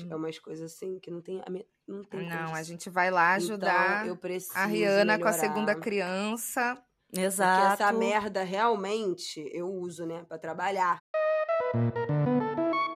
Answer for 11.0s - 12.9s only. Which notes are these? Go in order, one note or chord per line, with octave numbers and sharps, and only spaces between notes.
D#5
E5
B4
A#2
A#4
D3
B3
A4
E4
C#6